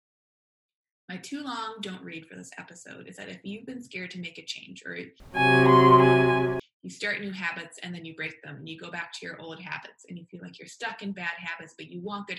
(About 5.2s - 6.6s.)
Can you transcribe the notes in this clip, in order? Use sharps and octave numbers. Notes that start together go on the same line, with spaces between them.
C3 F#3 G#5
C6
G#5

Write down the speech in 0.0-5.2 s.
My too long don't read for this episode is that if you've been scared to make a change or